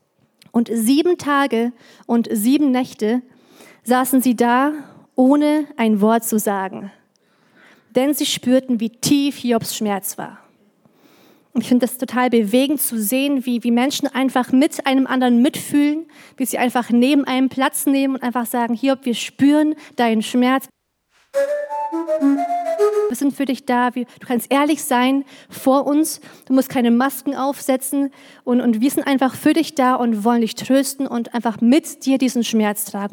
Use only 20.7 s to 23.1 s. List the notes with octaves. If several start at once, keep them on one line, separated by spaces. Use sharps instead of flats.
C#5
D5
A5
E4
D#5
C#4
F5
F5
E5
G#4
G#4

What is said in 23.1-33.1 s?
wir sind für dich da, wir, du kannst ehrlich sein vor uns, du musst keine Masken aufsetzen und, und wir sind einfach für dich da und wollen dich trösten und einfach mit dir diesen Schmerz tragen.